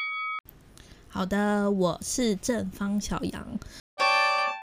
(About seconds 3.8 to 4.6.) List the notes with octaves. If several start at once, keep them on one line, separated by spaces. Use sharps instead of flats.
C#5 D5 G5 A5